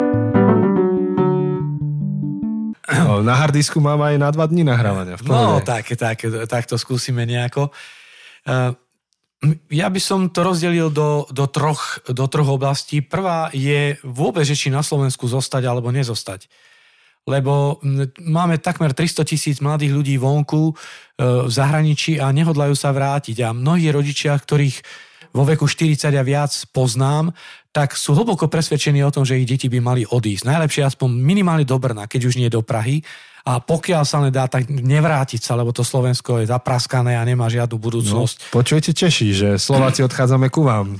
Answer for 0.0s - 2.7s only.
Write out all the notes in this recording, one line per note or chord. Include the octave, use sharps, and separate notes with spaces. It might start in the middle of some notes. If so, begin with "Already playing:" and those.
Already playing: B3 D4
A2
A2 G3 B3
F#3 A3
D4
G3
F#3 G3
D4
D3 F#3
D4
D3
D3
G3
D4
A3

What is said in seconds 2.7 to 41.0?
no. Na hardisku mám aj na dva dní nahrávania. No, tak, tak, tak to skúsime nejako. Ja by som to rozdelil do, do, troch, do troch oblastí. Prvá je vôbec, že či na Slovensku zostať alebo nezostať lebo máme takmer 300 tisíc mladých ľudí vonku e, v zahraničí a nehodlajú sa vrátiť. A mnohí rodičia, ktorých vo veku 40 a viac poznám, tak sú hlboko presvedčení o tom, že ich deti by mali odísť. Najlepšie aspoň minimálne do Brna, keď už nie do Prahy. A pokiaľ sa nedá, tak nevrátiť sa, lebo to Slovensko je zapraskané a nemá žiadnu budúcnosť. No, počujete Češi, že Slováci odchádzame ku vám.